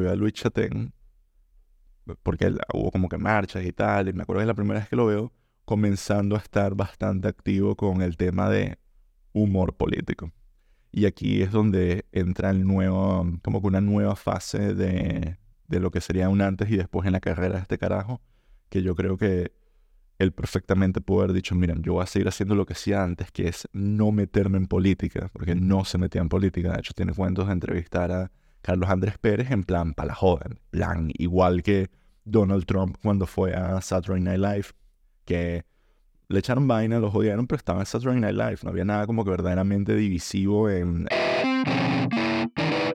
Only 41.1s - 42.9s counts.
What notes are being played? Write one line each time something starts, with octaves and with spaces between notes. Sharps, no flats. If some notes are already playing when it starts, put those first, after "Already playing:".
F4 G4 B4 D#5 E5
C4
B2 D3 F3 C4 C#4
A#3 E4
D#3 E3 D4 E4 A#4 D5
D#4 E4 B4 D5